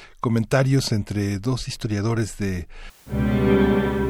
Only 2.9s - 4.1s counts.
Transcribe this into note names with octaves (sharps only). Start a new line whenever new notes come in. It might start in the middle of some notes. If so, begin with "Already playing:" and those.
C#2 B2 G3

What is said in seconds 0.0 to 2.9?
comentarios entre dos historiadores de,